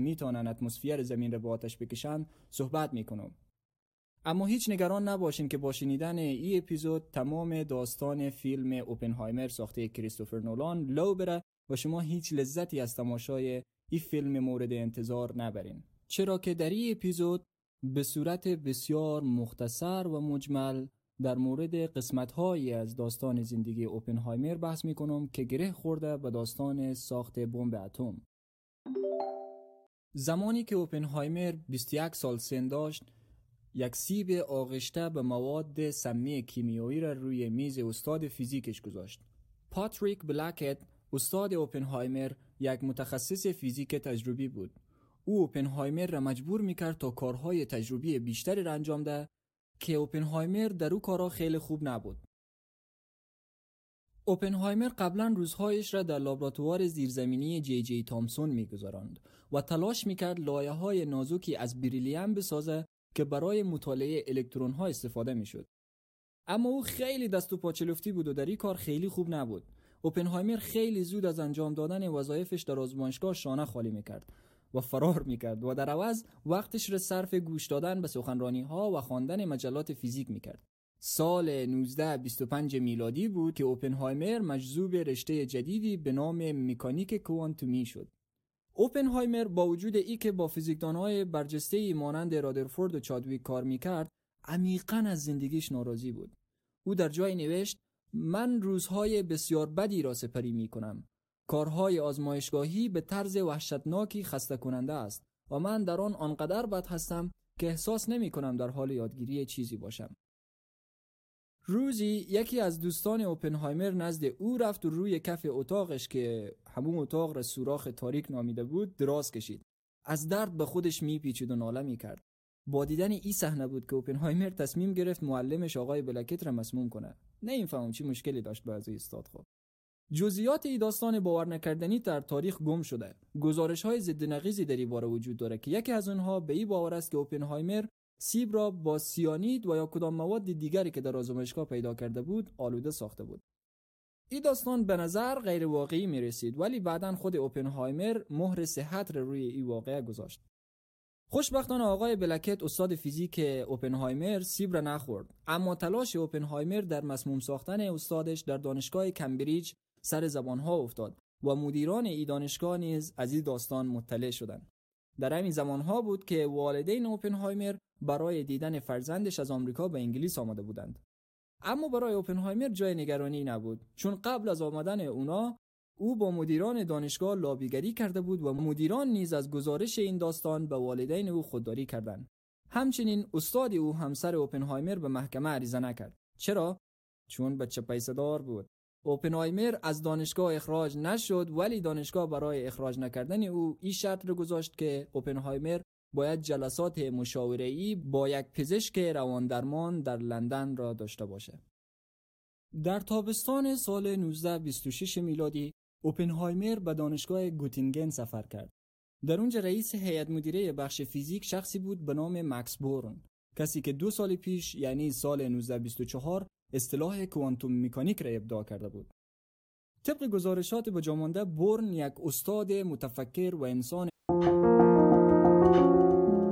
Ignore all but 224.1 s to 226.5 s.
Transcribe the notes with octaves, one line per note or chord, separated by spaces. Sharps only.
F3
F3
A#3
F3
D#4
F3
D#4
F3
F#4
C#4
F#4
F#4
G#3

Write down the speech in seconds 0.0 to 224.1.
می‌تونن اتمسفر زمین را به آتش بکشند صحبت می‌کنم. اما هیچ نگران نباشین که با شنیدن این اپیزود تمام داستان فیلم اوپنهایمر ساخته کریستوفر نولان لو بره و شما هیچ لذتی از تماشای این فیلم مورد انتظار نبرین. چرا که در این اپیزود به صورت بسیار مختصر و مجمل در مورد قسمت از داستان زندگی اوپنهایمر بحث می کنم که گره خورده به داستان ساخت بمب اتم. زمانی که اوپنهایمر 21 سال سن داشت یک سیب آغشته به مواد سمی کیمیایی را روی میز استاد فیزیکش گذاشت. پاتریک بلکت استاد اوپنهایمر یک متخصص فیزیک تجربی بود. او اوپنهایمر را مجبور می‌کرد تا کارهای تجربی بیشتری را انجام ده که اوپنهایمر در او کارها خیلی خوب نبود. اوپنهایمر قبلا روزهایش را در لابراتوار زیرزمینی جی جی تامسون میگذراند و تلاش می‌کرد لایه های نازکی از بریلیم بسازه که برای مطالعه الکترون ها استفاده می‌شد. اما او خیلی دست و پاچلفتی بود و در این کار خیلی خوب نبود. اوپنهایمر خیلی زود از انجام دادن وظایفش در آزمایشگاه شانه خالی می‌کرد و فرار می‌کرد و در عوض وقتش را صرف گوش دادن به سخنرانی ها و خواندن مجلات فیزیک می‌کرد. سال 1925 میلادی بود که اوپنهایمر مجذوب رشته جدیدی به نام مکانیک کوانتومی شد. اوپنهایمر با وجود ای که با فیزیکدانهای برجسته ای مانند رادرفورد و چادویک کار می‌کرد عمیقا از زندگیش ناراضی بود. او در جای نوشت من روزهای بسیار بدی را سپری می کنم. کارهای آزمایشگاهی به طرز وحشتناکی خسته کننده است و من در آن آنقدر بد هستم که احساس نمی کنم در حال یادگیری چیزی باشم. روزی یکی از دوستان اوپنهایمر نزد او رفت و روی کف اتاقش که همون اتاق را سوراخ تاریک نامیده بود دراز کشید. از درد به خودش میپیچید و ناله می‌کرد. با دیدن این صحنه بود که اوپنهایمر تصمیم گرفت معلمش آقای بلکت را مسموم کنه نه فهم چی مشکلی داشت با از استاد خود جزئیات این داستان باور نکردنی در تاریخ گم شده. گزارش های ضد نقیزی در این باره وجود داره که یکی از اونها به این باور است که اوپنهایمر سیب را با سیانید و یا کدام مواد دیگری که در آزمایشگاه پیدا کرده بود آلوده ساخته بود. این داستان به نظر غیر واقعی می رسید ولی بعدا خود اوپنهایمر مهر صحت را روی این واقعه گذاشت. خوشبختانه آقای بلکت استاد فیزیک اوپنهایمر سیب را نخورد. اما تلاش اوپنهایمر در مسموم ساختن استادش در دانشگاه کمبریج سر زبانها افتاد و مدیران ای دانشگاه نیز از این داستان مطلع شدند در همین زمانها بود که والدین اوپنهایمر برای دیدن فرزندش از آمریکا به انگلیس آمده بودند اما برای اوپنهایمر جای نگرانی نبود چون قبل از آمدن اونا او با مدیران دانشگاه لابیگری کرده بود و مدیران نیز از گزارش این داستان به والدین او خودداری کردند. همچنین استاد او همسر اوپنهایمر به محکمه عریضه نکرد. چرا؟ چون بچه پیسدار بود. اوپنهایمر از دانشگاه اخراج نشد ولی دانشگاه برای اخراج نکردن او این شرط را گذاشت که اوپنهایمر باید جلسات مشاوره‌ای با یک پزشک رواندرمان در لندن را داشته باشه. در تابستان سال 1926 میلادی اوپنهایمر به دانشگاه گوتینگن سفر کرد. در اونجا رئیس هیئت مدیره بخش فیزیک شخصی بود به نام مکس بورن کسی که دو سال پیش یعنی سال 1924 اصطلاح کوانتوم مکانیک را ابداع کرده بود. طبق گزارشات به جامانده بورن یک استاد متفکر و انسان